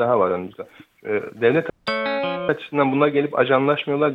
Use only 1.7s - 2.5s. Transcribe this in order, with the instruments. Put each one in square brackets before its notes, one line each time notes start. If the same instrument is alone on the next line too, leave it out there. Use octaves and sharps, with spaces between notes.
[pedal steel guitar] A3 [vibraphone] C#5
[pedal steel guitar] C#4
F3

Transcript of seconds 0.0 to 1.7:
daha var önümüzde. E, devlet